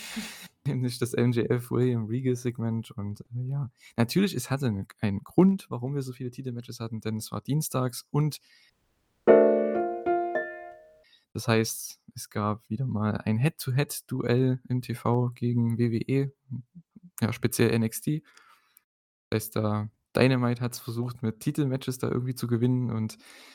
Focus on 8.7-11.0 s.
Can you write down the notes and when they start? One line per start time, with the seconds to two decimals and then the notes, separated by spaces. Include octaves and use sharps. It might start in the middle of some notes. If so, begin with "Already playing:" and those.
9.27 A3 D4 F#4 A#4 C5 E5
9.75 F4
10.06 F4
10.35 D#5